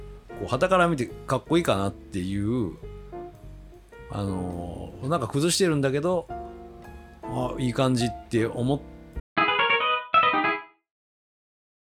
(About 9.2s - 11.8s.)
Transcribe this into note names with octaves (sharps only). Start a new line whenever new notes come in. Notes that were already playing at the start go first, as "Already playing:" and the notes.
E4 G#4
G#4 B4
A#4 C#5
A#4 C#5
B4 D#5
E5
B4 D#5
D#4 G4
E4 G#4